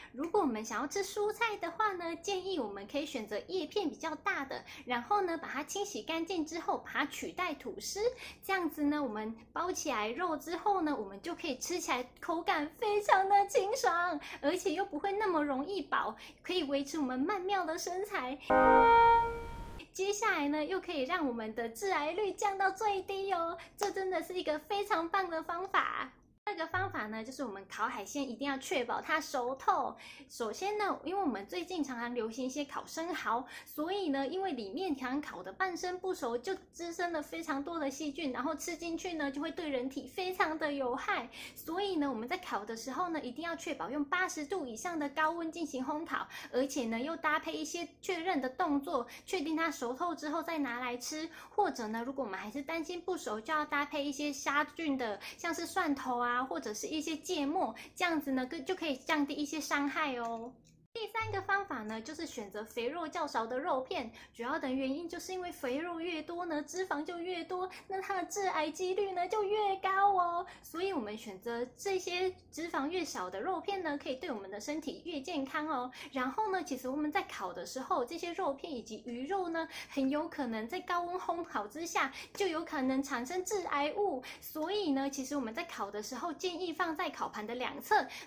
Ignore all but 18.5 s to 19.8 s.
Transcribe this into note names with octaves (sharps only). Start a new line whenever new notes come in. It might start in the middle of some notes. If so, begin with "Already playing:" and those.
Already playing: G#3 C4 D#4
A#4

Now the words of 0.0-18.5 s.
如果我们想要吃蔬菜的话呢，建议我们可以选择叶片比较大的，然后呢把它清洗干净之后，把它取代吐司，这样子呢，我们包起来肉之后呢，我们就可以吃起来口感非常的清爽，而且又不会那么容易饱，可以维持我们曼妙的身材。